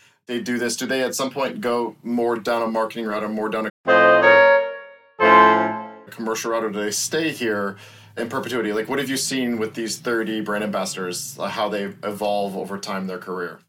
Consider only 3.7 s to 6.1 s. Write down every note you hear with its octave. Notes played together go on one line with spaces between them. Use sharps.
A2 F3 C4 C5 D#5
A#4 C#5
A2 F3 A3 C#4 A4 C5